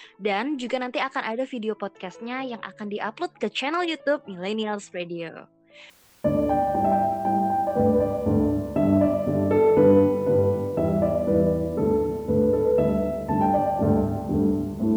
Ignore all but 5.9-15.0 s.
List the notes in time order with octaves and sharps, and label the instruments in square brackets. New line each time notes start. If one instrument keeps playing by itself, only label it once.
[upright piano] D2 D3 A3 D5
G5
A2 G3 G5
E5
G5
A2 G3 G5
G5
D5
D2 D3 A3 B4
B4
D5
D2 D3 A3
G2 D3 G3 E5
D5
G2 D3 G3
A4
G2 D3 G3 B4
G2 D3 G3 B4
E2 E3 G3 E5
D5
E2 E3 G3 B4
D2 D3 A3 A4
D2 D3 A3 B4
B4
A4
B4
D2 D3 G3 E5
D2 D3 G3 A5
G5
D5
D2 D3 G3
D2 D3 G3
A2 A3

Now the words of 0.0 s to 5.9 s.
Dan juga nanti akan ada video podcastnya yang akan diupload ke channel YouTube Millennials Radio.